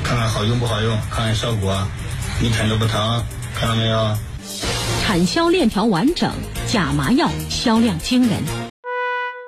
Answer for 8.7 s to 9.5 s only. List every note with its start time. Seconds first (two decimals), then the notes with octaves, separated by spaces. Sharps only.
8.86 B4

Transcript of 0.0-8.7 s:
看看好用不好用，看看效果，一点都不疼，看到没有？产销链条完整，假麻药销量惊人。